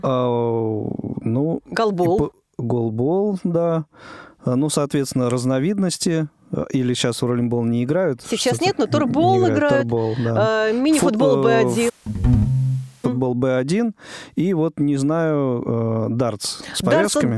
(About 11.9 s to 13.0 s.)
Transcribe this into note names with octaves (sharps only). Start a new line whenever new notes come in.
G#2
F#2
B2
G#2
C3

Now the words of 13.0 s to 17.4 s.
Футбол B1. И вот, не знаю, э, дартс с повязками?